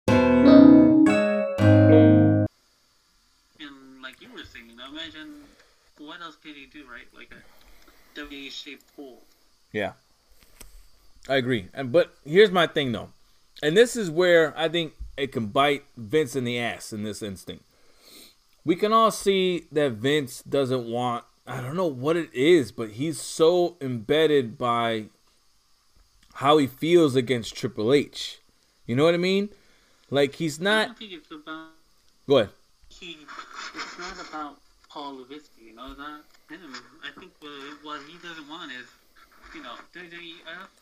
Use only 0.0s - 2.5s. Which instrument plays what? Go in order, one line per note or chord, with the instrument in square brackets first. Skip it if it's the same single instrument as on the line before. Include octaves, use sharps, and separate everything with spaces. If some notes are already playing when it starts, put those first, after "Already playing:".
[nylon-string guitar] E2 B2 C5
[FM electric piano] C#3 C#4 D#4
[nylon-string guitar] G#3 [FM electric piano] C#5 F#5 E6
[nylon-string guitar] G#2 C4
[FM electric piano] D#3 A#3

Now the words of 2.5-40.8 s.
And like you were saying, you know, imagine what else could he do, right? Like a Shaped pool. Yeah. I agree. And but here's my thing though. And this is where I think it can bite Vince in the ass in this instinct. We can all see that Vince doesn't want I don't know what it is, but he's so embedded by how he feels against Triple H. You know what I mean? Like he's not don't think it's about Go ahead. he. It's not about Paul Levitsky. You know, not him. I think what, what he doesn't want is, you know, WWE